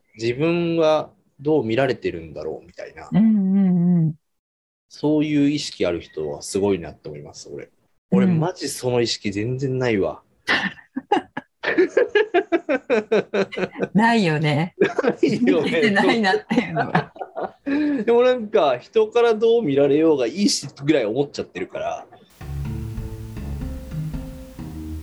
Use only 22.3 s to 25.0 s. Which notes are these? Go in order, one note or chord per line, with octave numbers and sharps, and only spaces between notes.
C#2
A2
A2
C#2
C4
D#3
C4
D#2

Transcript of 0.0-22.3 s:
自分はどう見られてるんだろうみたいな、うんうんうん。そういう意識ある人はすごいなって思います、俺。俺、うんマジその意識全然ないわ。ないよね。ないよ見て ないなっていうのが。でもなんか、人からどう見られようがいいしぐらい思っちゃってるから、